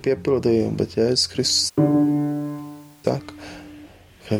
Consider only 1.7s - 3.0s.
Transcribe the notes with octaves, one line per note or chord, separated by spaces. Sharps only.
D3